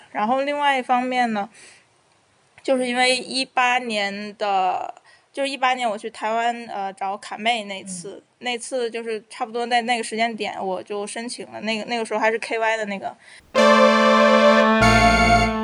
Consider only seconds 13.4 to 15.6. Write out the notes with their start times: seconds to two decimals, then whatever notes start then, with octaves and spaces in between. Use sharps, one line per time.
13.56 A3 C5 D5
14.81 A#1 F5 C#7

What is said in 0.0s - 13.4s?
然后另外一方面呢。就是因为一八年的，就是一八年我去台湾呃找卡妹那次，那次就是差不多在那个时间点，我就申请了那个那个时候还是 KY 的那个